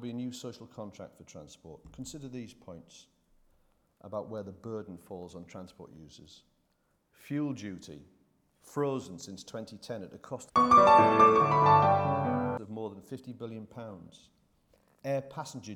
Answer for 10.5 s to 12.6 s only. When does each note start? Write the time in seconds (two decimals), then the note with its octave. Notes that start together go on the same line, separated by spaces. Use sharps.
10.56 B3 C#6
10.71 D6
10.77 G3
10.87 A5
10.98 A2
11.19 A3 D6
11.36 D3 C#6
11.51 B5
11.62 G2 A5
11.82 G3 G5
12.04 C#3
12.25 B3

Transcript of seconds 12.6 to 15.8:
of more than 50 billion pounds. Air passenger